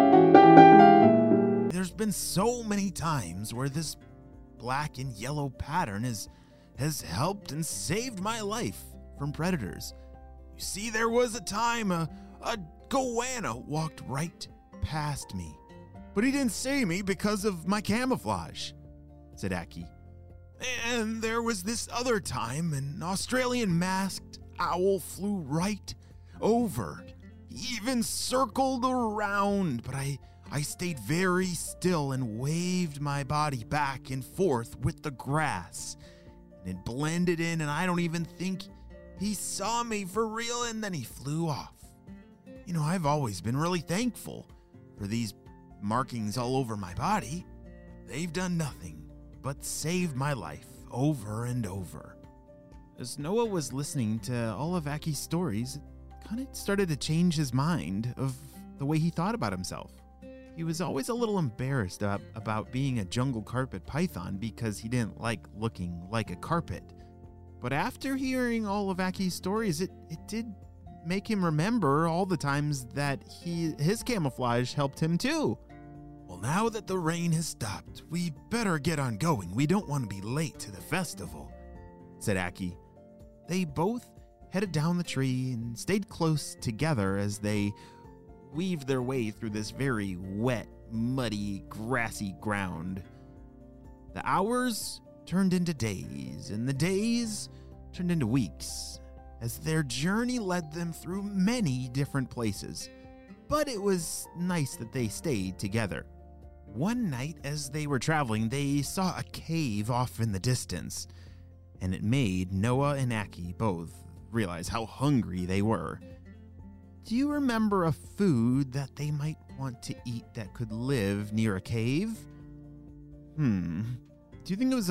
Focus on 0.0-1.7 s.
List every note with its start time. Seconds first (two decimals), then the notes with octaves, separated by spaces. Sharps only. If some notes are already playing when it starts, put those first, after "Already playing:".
Already playing: G#3 C#4 G4 G#4 E5 F5 G5
0.12 E3 F#4 F#5
0.35 G4 G5
0.42 E3
0.57 G4 G5
0.72 G#3
0.79 F5
1.01 A#2 E5
1.31 G3